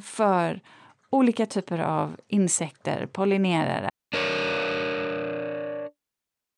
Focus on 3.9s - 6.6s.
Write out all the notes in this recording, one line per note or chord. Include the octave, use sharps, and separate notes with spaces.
D4 A#4 C#5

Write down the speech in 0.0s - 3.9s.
för olika typer av insekter, pollinerare.